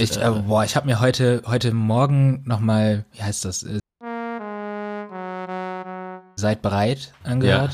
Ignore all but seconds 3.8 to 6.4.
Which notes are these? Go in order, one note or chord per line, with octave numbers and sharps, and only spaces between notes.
A#3
G#3
F#3
F#3
F#3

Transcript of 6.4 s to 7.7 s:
seid bereit angehört.